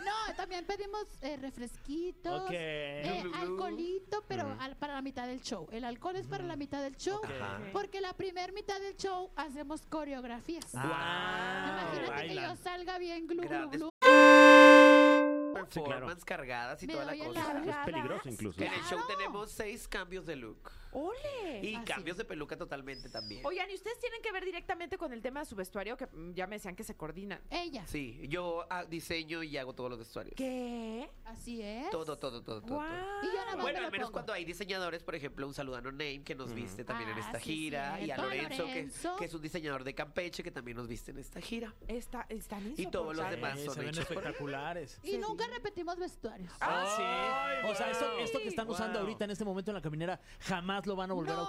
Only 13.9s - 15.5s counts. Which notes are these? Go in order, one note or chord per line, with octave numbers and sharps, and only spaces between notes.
D4 C5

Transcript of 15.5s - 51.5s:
performances cargadas y Me toda la cosa. la- Es peligroso incluso. En el show Claro. tenemos seis cambios de look. ¡Ole! Y Así. cambios de peluca totalmente también. Oigan, ¿y ustedes tienen que ver directamente con el tema de su vestuario? Que ya me decían que se coordinan. Ella. Sí, yo ah, diseño y hago todos los vestuarios. ¿Qué? Así es. Todo, todo, todo, todo. Y yo nada más Bueno, me al lo menos pongo. cuando hay diseñadores, por ejemplo, un saludo a No Name que nos viste también en Ah, esta sí, gira, y a. Lorenzo, Lorenzo. Que, que es un diseñador de Campeche que también nos viste en esta gira. Está, están Y todos los demás Sí, son se ven hechos espectaculares. Y nunca repetimos vestuarios. Ah, sí. O sea, esto, wow. esto que están usando Wow. ahorita en este momento en la caminera, jamás lo van a volver a No.